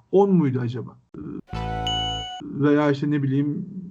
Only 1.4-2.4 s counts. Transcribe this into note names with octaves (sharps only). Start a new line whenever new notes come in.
A1 A4 B4 F#5
F#7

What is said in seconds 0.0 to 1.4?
10 muydu acaba? Ee,